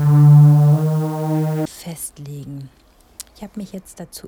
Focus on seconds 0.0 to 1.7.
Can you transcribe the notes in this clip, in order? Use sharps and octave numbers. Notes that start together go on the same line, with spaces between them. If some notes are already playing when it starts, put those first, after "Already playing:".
Already playing: D3
D#3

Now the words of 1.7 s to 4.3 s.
festlegen. Ich habe mich jetzt dazu